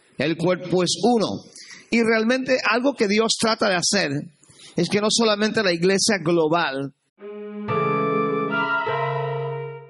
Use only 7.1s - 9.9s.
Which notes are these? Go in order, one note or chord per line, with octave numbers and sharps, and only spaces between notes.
G#3
C#3 E3 A3 A4 D6
E5 A#5 B5 F6
C#3 A4 A#4 C5